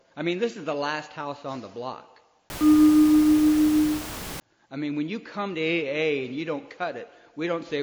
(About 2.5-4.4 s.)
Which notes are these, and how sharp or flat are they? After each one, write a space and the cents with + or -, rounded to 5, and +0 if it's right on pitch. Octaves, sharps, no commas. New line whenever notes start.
D#4 -35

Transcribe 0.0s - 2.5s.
I mean, this is the last house on the block.